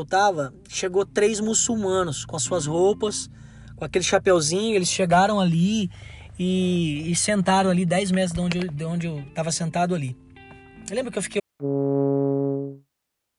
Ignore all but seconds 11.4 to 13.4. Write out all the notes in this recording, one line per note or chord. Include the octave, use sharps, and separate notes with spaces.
C#3